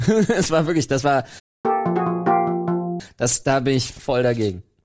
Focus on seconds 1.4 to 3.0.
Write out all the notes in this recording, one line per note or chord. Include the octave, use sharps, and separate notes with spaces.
A#3 G4 A4
F3
F#4 G#4
F3
A#3 F4 G4
F3
F3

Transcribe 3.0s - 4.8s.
das, da bin ich voll dagegen.